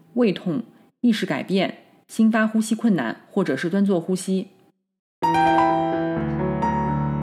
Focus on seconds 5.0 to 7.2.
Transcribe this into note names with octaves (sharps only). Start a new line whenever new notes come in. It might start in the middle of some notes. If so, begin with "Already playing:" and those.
E3 A#5
G5
E4 G5
B5
E3
E3
D2
F#3
D2 A#5
D3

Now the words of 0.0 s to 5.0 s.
胃痛、意识改变、新发呼吸困难或者是端坐呼吸。